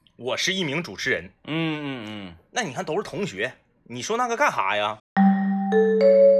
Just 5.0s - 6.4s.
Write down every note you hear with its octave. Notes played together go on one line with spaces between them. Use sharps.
G3
A4
C#5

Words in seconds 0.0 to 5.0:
我是一名主持人。嗯嗯嗯，那你看都是同学，你说那个干啥呀？